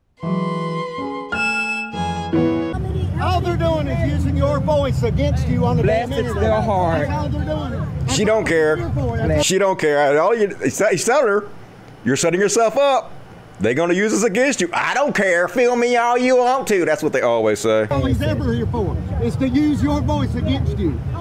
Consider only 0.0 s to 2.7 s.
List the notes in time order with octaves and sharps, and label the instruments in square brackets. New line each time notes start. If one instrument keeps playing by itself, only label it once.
[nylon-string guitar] E3 F#3 G#3 [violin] B4 C6
[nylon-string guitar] C#4 G#4
[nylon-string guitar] A3 [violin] G#5 E7 [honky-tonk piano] F6
[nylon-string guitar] F2 E3 [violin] G#4 G#5
[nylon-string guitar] E2 G#2 C3 [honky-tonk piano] E3 B3 [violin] C#5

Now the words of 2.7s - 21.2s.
All they're doing is using your voice against you on the Bless damn it's internet. little hard. That's how they're doing it. She don't care. She don't care. All you, he's telling her, you're setting yourself up. They're gonna use this against you. I don't care. Feel me all you want to. That's what they always say. all he's ever here for is to use your voice against you.